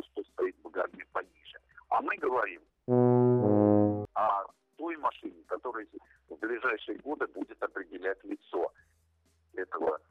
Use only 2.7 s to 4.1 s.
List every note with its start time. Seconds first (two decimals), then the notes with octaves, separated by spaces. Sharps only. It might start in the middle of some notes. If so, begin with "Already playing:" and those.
2.88 B2
3.41 G#2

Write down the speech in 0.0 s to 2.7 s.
что стоит в гамме пониже. А мы говорим